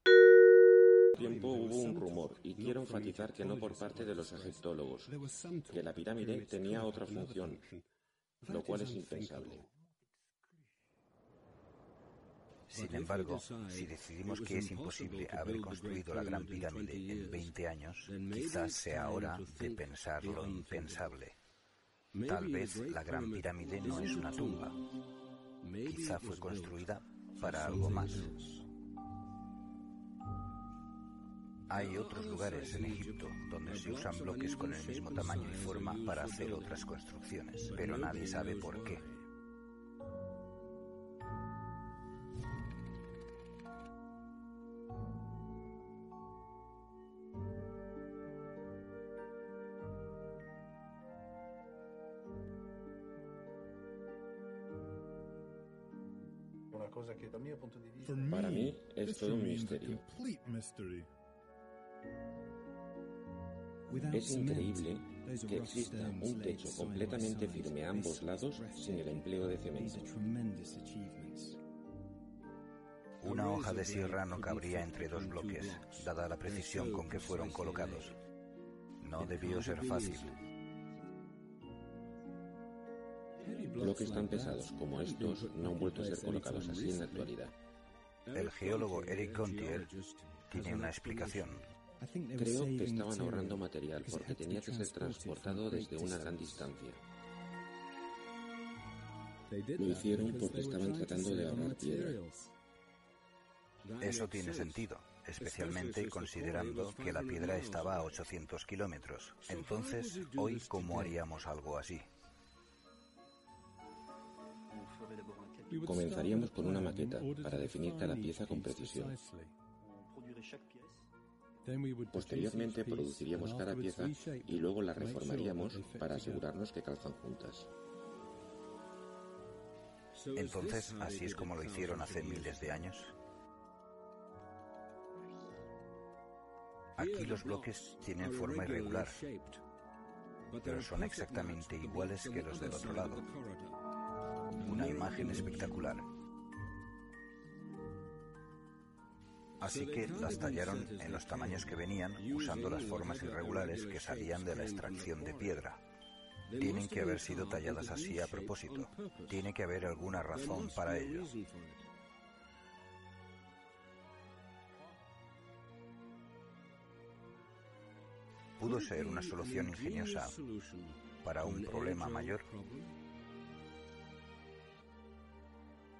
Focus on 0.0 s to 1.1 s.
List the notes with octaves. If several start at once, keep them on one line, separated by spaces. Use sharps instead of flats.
F#4 A#4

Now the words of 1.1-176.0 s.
tiempo hubo un rumor, y quiero enfatizar que no por parte de los egiptólogos, que la pirámide tenía otra función, lo cual es impensable. Sin embargo, si decidimos que es imposible haber construido la Gran Pirámide en 20 años, quizás sea hora de pensar lo impensable. Tal vez la Gran Pirámide no es una tumba. Quizá fue construida para algo más. Hay otros lugares en Egipto donde se usan bloques con el mismo tamaño y forma para hacer otras construcciones, pero nadie sabe por qué. Para mí es todo un misterio. Es increíble que exista un techo completamente firme a ambos lados sin el empleo de cemento. Una hoja de sierra no cabría entre dos bloques, dada la precisión con que fueron colocados. No debió ser fácil. Bloques tan pesados como estos no han vuelto a ser colocados así en la actualidad. El geólogo Eric Gontier tiene una explicación. Creo que estaban ahorrando material porque tenía que ser transportado desde una gran distancia. Lo hicieron porque estaban tratando de ahorrar piedra. Eso tiene sentido, especialmente considerando que la piedra estaba a 800 kilómetros. Entonces, hoy, ¿cómo haríamos algo así? Comenzaríamos con una maqueta para definir cada pieza con precisión. Posteriormente produciríamos cada pieza y luego la reformaríamos para asegurarnos que calzan juntas. Entonces, ¿así es como lo hicieron hace miles de años? Aquí los bloques tienen forma irregular, pero son exactamente iguales que los del otro lado. Una imagen espectacular. Así que las tallaron en los tamaños que venían usando las formas irregulares que salían de la extracción de piedra. Tienen que haber sido talladas así a propósito. Tiene que haber alguna razón para ello. ¿Pudo ser una solución ingeniosa para un problema mayor?